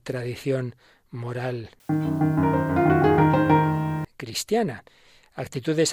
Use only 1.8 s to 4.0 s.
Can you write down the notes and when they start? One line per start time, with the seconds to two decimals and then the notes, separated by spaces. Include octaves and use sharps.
1.89 D#3
2.05 F#2
2.21 D#3
2.37 F#2
2.43 A#4
2.53 F#2 C5
2.69 F#2
2.76 F4
2.85 D#3 F#4
3.02 D#3 G#4
3.18 D#3 A#4
3.33 D#3 C5
3.49 D#3 A#4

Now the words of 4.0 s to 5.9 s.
cristiana. Actitudes